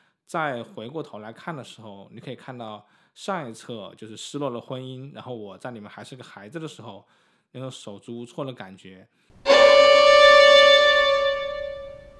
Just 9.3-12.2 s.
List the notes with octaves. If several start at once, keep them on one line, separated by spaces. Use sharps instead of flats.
C#5 D5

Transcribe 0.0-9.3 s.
再回过头来看的时候，你可以看到上一册就是失落的婚姻，然后我在里面还是个孩子的时候，那种手足无措的感觉。